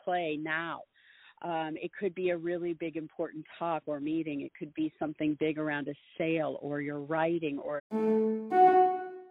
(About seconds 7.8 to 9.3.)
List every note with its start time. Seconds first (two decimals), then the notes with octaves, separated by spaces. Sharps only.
7.92 A3
8.52 F#4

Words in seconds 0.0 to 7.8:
play now. Um, it could be a really big important talk or meeting. It could be something big around a sale or your writing or